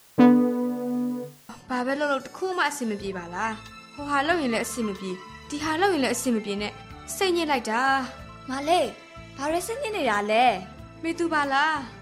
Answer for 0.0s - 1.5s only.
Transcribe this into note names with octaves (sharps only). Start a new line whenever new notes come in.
D3 B3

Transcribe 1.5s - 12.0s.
ဘာပဲလုပ်လို့တခုမှအဆင်မပြေပါလားဟိုဟာလုပ်ရင်လည်းအဆင်မပြေဒီဟာလုပ်ရင်လည်းအဆင်မပြေနဲ့စိတ်ညစ်လိုက်တာမလေးဘာရဲစိတ်ညစ်နေတာလဲမေသူပါလား